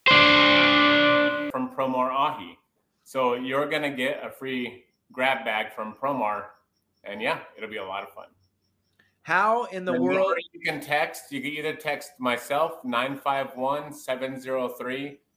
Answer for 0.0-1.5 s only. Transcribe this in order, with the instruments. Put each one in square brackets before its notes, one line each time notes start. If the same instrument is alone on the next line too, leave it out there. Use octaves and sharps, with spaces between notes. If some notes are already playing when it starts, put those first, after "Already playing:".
[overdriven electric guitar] D4 C5